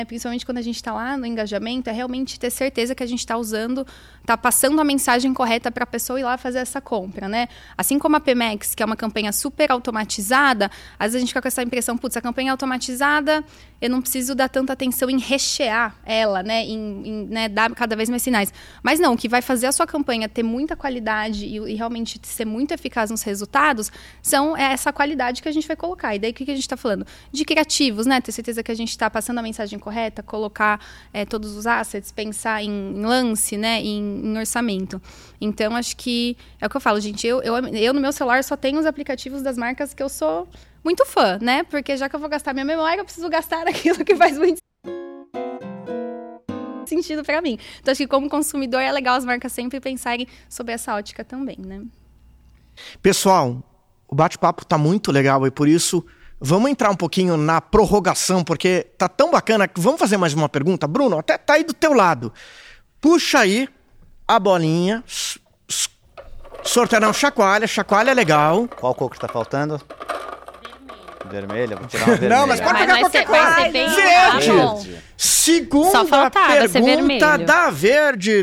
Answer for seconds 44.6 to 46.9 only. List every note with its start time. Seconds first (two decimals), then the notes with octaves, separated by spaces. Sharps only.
44.84 C#4 F4 C#5
45.34 B3 C4 F#4 B4 E5 F5
45.61 C3 F3 G3 C5
45.86 A#3 E4 B4
46.48 A3 B3 C4 D#4 C#5